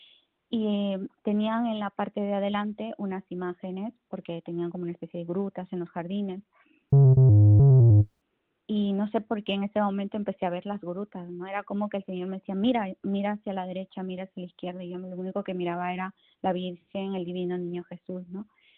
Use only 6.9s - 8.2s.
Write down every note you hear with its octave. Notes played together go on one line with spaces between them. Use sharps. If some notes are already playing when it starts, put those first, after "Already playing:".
C#3
C3
C3
G#2
C#3
C3
A#2
G#2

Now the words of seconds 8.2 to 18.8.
y no sé por qué en ese momento empecé a ver las grutas, ¿no? Era como que el Señor me decía, mira, mira hacia la derecha, mira hacia la izquierda, y yo lo único que miraba era la Virgen, el Divino Niño Jesús, ¿no?